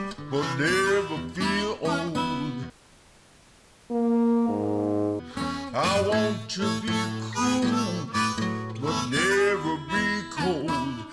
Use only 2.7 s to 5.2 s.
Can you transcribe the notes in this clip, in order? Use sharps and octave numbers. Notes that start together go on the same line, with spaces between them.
A#3
G#2